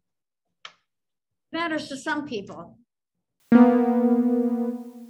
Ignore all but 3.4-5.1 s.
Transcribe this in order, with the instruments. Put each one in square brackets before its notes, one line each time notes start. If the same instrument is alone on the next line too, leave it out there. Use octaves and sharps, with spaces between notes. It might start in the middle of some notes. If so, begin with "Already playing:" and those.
[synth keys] A#3 B3